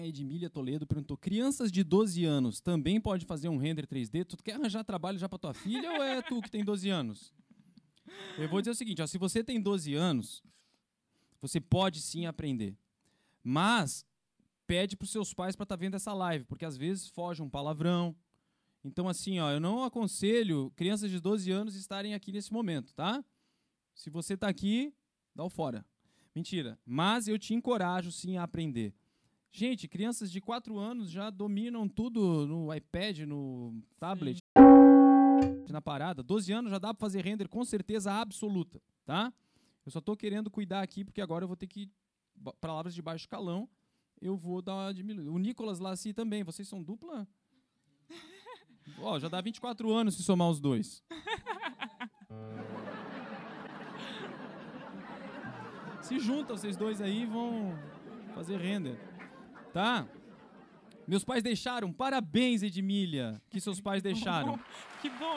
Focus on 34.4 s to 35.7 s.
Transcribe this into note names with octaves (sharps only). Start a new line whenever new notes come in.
C#4 B4 G5